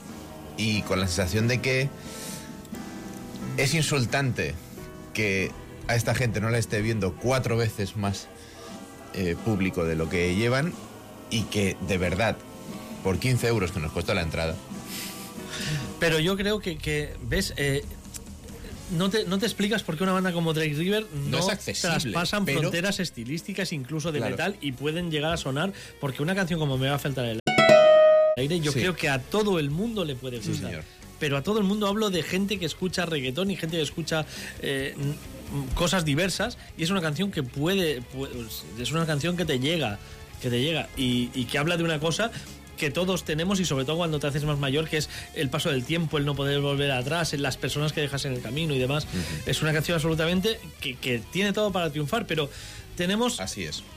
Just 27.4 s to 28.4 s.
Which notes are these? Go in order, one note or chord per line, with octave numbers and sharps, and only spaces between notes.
F#5
E5
D#5